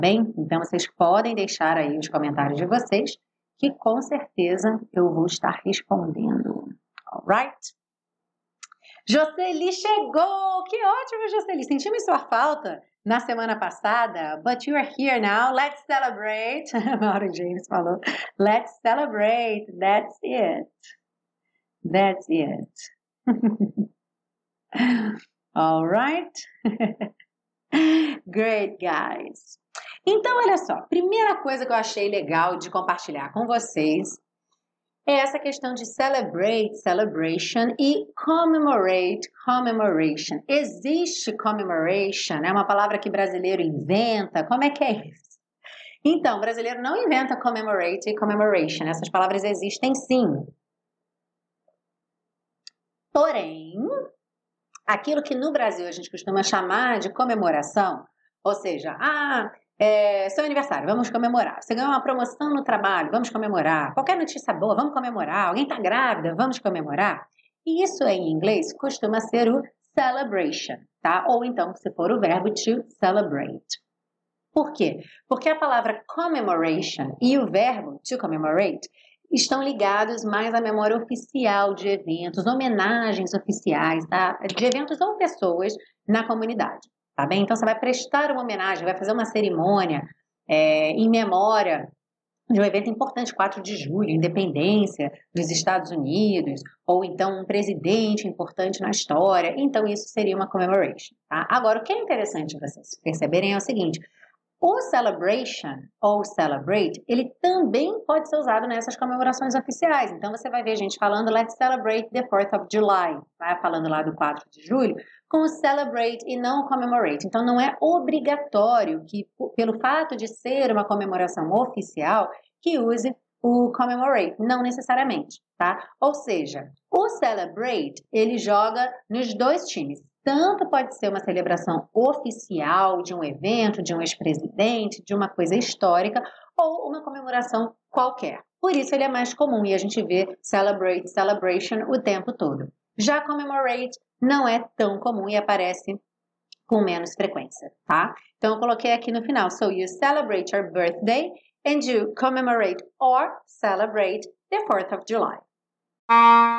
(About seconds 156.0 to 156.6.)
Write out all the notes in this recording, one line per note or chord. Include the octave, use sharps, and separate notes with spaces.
A#3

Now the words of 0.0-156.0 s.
bem? Então vocês podem deixar aí os comentários de vocês, que com certeza eu vou estar respondendo. Alright? Jocely chegou! Que ótimo, Jocely! Sentimos sua falta na semana passada, but you are here now. Let's celebrate. Mauro James falou. Let's celebrate. That's it. That's it. All right. Great, guys. Então, olha só. Primeira coisa que eu achei legal de compartilhar com vocês é essa questão de celebrate, celebration e commemorate, commemoration. Existe commemoration, é uma palavra que brasileiro inventa. Como é que é isso? Então, brasileiro não inventa commemorate e commemoration. Essas palavras existem sim. Porém, aquilo que no Brasil a gente costuma chamar de comemoração, ou seja, ah, é, seu aniversário, vamos comemorar. Você ganhou uma promoção no trabalho, vamos comemorar. Qualquer notícia boa, vamos comemorar. Alguém está grávida, vamos comemorar. E isso em inglês costuma ser o celebration, tá? Ou então, se for o verbo to celebrate. Por quê? Porque a palavra commemoration e o verbo to commemorate estão ligados mais à memória oficial de eventos, homenagens oficiais, tá? De eventos ou pessoas na comunidade tá bem? Então você vai prestar uma homenagem, vai fazer uma cerimônia é, em memória de um evento importante, 4 de julho, independência dos Estados Unidos, ou então um presidente importante na história. Então isso seria uma commemoration. Tá? Agora, o que é interessante vocês perceberem é o seguinte: o celebration ou celebrate, ele também pode ser usado nessas comemorações oficiais. Então você vai ver gente falando let's celebrate the 4th of July, tá? falando lá do 4 de julho, com celebrate e não commemorate. Então não é obrigatório que, pelo fato de ser uma comemoração oficial, que use o commemorate, não necessariamente, tá? Ou seja, o celebrate, ele joga nos dois times, tanto pode ser uma celebração oficial de um evento, de um ex-presidente, de uma coisa histórica, ou uma comemoração qualquer. Por isso ele é mais comum e a gente vê celebrate, celebration o tempo todo. Já commemorate não é tão comum e aparece com menos frequência, tá? Então eu coloquei aqui no final. So you celebrate your birthday and you commemorate or celebrate the 4th of July.